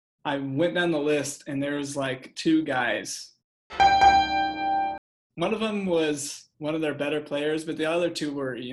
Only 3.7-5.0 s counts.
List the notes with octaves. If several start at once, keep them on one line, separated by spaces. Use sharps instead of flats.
G5
G5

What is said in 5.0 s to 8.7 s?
One of them was one of their better players, but the other two were, you